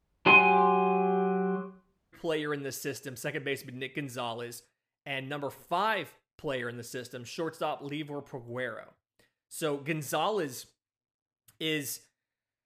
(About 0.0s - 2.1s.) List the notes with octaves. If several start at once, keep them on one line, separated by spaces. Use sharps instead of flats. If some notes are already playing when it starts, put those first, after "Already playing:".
F#3 G4 G#5 C6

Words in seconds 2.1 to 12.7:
player in the system, second baseman Nick Gonzalez, and number five player in the system, shortstop Liover Peguero. So Gonzalez is